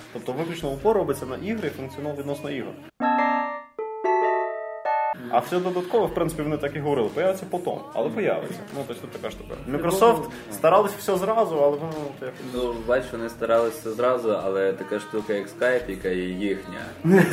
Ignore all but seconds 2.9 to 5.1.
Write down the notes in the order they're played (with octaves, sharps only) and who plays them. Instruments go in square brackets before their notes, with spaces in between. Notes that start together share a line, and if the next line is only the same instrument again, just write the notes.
[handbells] B3 C#4 D#5 A5 E6 G#6
D5 A#5 D6 A#6 C7
A4
F#4 G4 E5 A5 B6
A4 D#5 E5
D5 D#5 F#5 A5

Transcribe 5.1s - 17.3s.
А все додатково, в принципі, вони так і говорили, появиться потім, але появиться. Ну тобто тут така штука. Microsoft старались все зразу, але воно от як. Ну, бач, вони старалися зразу, але така штука, як Skype, яка є їхня.